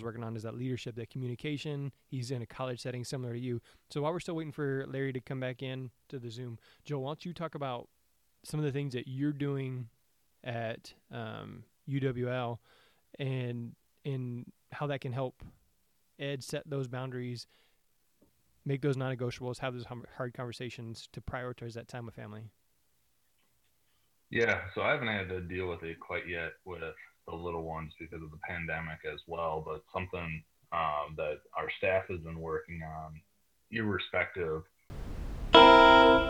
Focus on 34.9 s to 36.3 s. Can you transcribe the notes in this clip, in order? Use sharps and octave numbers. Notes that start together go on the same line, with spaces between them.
C4 E4 A#4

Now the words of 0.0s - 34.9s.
working on is that leadership that communication. He's in a college setting similar to you. So while we're still waiting for larry to come back in to the zoom joel why don't you talk about some of the things that you're doing at um, uwl and and how that can help ed set those boundaries make those non-negotiables, have those hard conversations to prioritize that time with family? Yeah, so I haven't had to deal with it quite yet with the little ones because of the pandemic as well, but something um, that our staff has been working on, irrespective